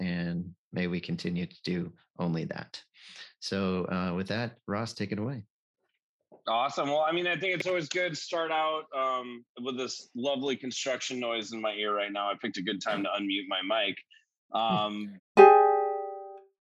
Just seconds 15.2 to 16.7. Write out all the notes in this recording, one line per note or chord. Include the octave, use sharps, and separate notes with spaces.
G4 G#4 D5 G#5